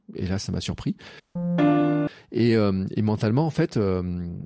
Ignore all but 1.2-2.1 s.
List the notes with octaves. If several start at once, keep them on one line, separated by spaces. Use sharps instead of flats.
F3
D#3 D4 F4